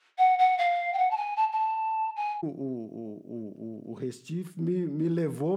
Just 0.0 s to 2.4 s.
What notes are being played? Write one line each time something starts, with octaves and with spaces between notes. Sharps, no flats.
F#5
F#5
F5
G5
F#5
A5
G#5
A5
A5
G#5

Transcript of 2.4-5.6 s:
o, o, o, Restife me, me levou